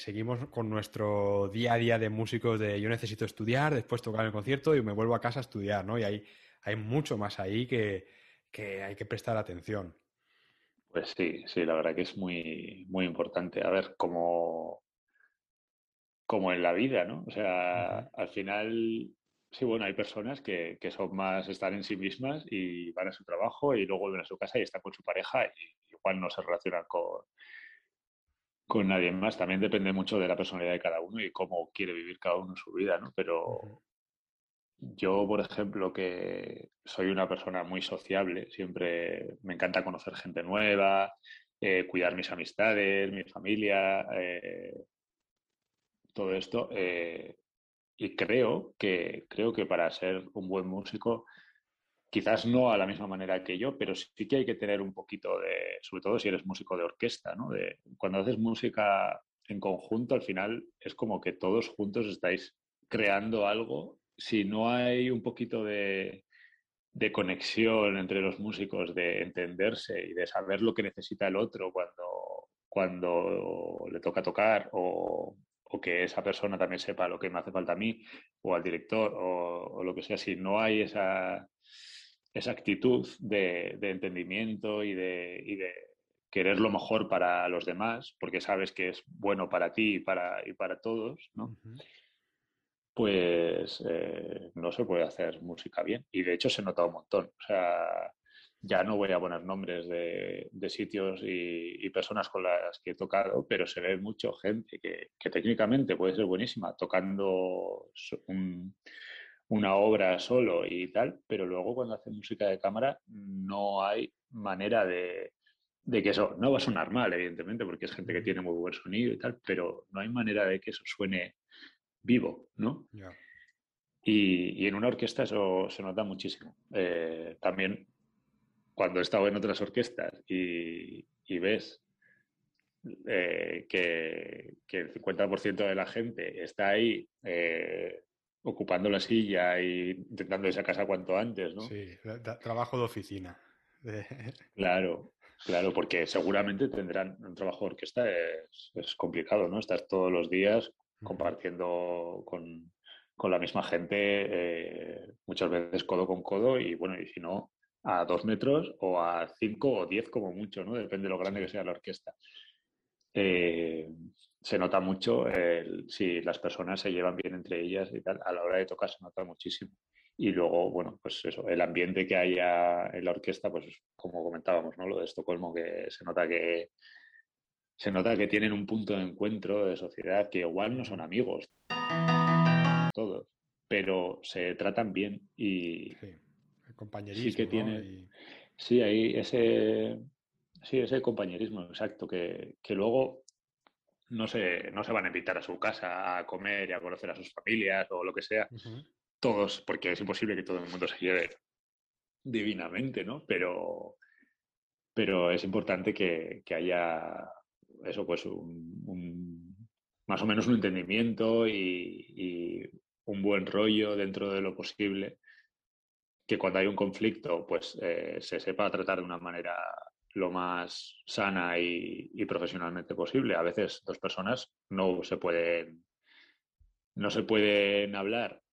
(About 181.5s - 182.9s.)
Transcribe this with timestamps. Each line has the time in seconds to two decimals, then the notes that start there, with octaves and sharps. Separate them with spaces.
181.70 B3 A#5
181.90 E3
182.08 B3 A#5
182.27 E3
182.45 B2 G5
182.64 C#4